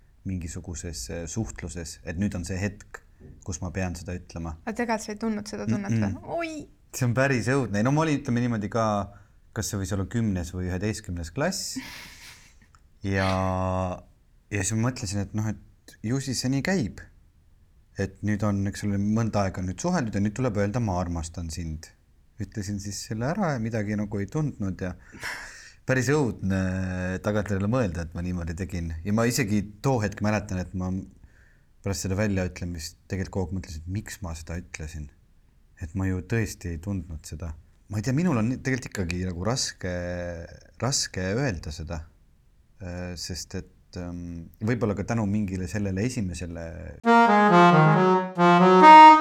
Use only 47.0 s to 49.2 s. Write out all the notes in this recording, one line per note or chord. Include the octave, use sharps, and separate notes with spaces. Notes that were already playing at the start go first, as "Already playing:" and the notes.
A#3
G#3
F3
D#3
G#3
F#3
F3
F#3
D#4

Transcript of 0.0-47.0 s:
mingisuguses äh, suhtluses, et nüüd on see hetk, kus ma pean seda ütlema. aga tegelikult sa ei tundnud seda tunnet või mm -mm.? oi! see on päris õudne, no ma olin, ütleme niimoodi ka, kas see võis olla kümnes või üheteistkümnes klass. ja, ja siis ma mõtlesin, et noh, et ju siis see nii käib. et nüüd on, eks ole, mõnda aega nüüd suheldud ja nüüd tuleb öelda, ma armastan sind ütlesin siis selle ära ja midagi nagu ei tundnud ja päris õudne tagantjärele mõelda, et ma niimoodi tegin ja ma isegi too hetk mäletan, et ma pärast seda väljaütlemist tegelikult kogu aeg mõtlesin, et miks ma seda ütlesin. et ma ju tõesti ei tundnud seda. ma ei tea, minul on tegelikult ikkagi nagu raske, raske öelda seda. sest et et ähm, võib-olla ka tänu mingile sellele esimesele,